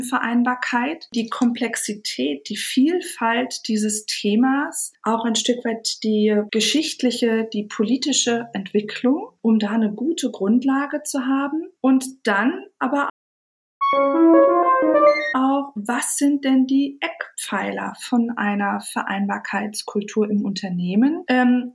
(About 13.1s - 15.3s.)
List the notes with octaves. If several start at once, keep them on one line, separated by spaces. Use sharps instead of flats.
C#6
C#4
E4
C#5
F4
C5
D#4
D5
C7
A#6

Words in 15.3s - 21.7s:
auch, was sind denn die Eckpfeiler von einer Vereinbarkeitskultur im Unternehmen? Ähm,